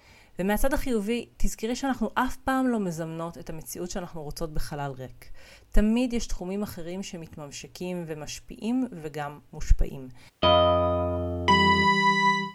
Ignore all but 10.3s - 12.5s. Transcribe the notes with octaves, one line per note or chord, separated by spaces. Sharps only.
F2 D#5 F5 B5 E6
E3 G3 G4 B5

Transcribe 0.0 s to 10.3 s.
ומהצד החיובי, תזכרי שאנחנו אף פעם לא מזמנות את המציאות שאנחנו רוצות בחלל ריק. תמיד יש תחומים אחרים שמתממשקים ומשפיעים וגם מושפעים.